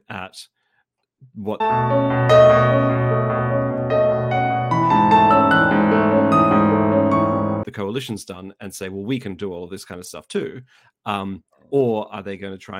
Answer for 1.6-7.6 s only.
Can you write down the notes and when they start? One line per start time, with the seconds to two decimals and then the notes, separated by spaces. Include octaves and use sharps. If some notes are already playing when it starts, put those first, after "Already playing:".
Already playing: A3 A5
1.70 B2
1.90 C#4
2.10 B2
2.29 A3 D#5
2.50 B2
2.70 C#4
2.90 B2
3.11 A3
3.30 B2
3.51 C#4
3.70 B2
3.90 A3 D#5
4.11 B2
4.31 C#4 F#5
4.50 B2
4.71 E3 B5
4.90 G#2 A5
5.11 A3 A5
5.31 C#4 E6
5.51 E3 F#6
5.71 G#2
5.91 A3
6.11 C#4
6.31 E3 D#6
6.51 G#2
6.71 A3
6.92 C#4
7.11 E3 C#6
7.32 G#2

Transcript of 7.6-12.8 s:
the coalition's done and say, well, we can do all of this kind of stuff too? Um, or are they going to try